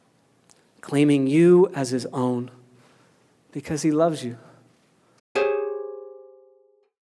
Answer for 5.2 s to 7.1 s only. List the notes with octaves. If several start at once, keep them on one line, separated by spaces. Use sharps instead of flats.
G4 G#4 C5 C#5